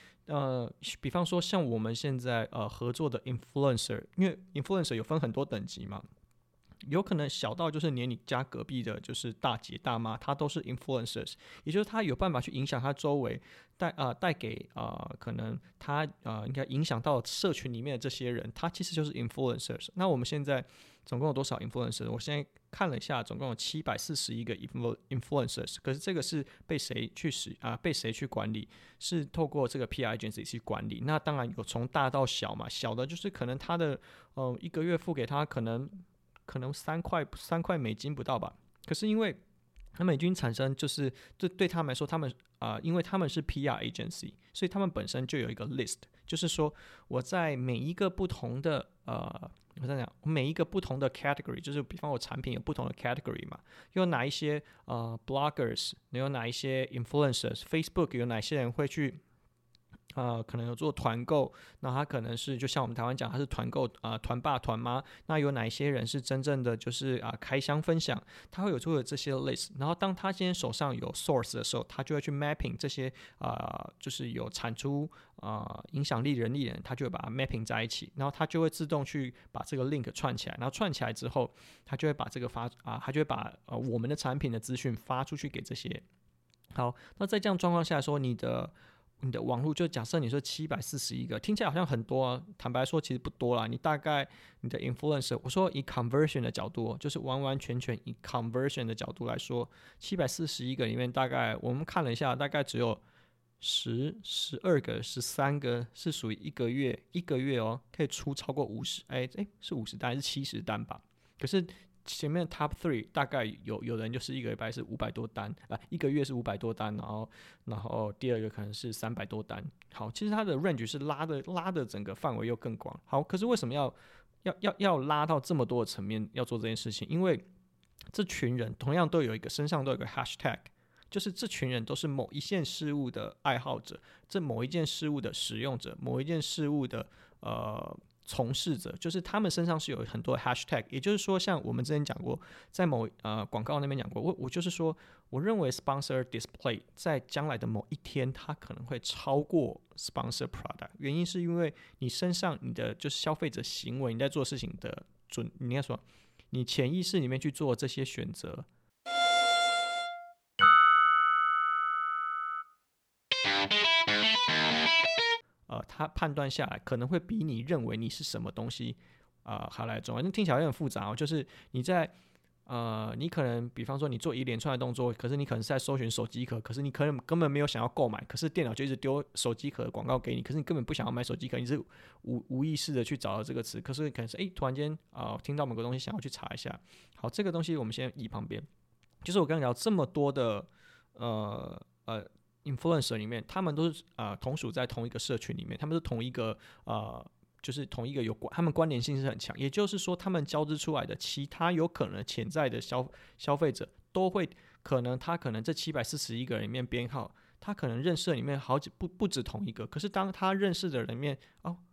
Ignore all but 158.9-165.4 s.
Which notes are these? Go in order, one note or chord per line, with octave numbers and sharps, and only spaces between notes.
F5
D#6 E6 F#6 C#7 F#7
C5
G2
G#3
E4
G#2
A3
B4
D#2
D#2
E4
E5
A#4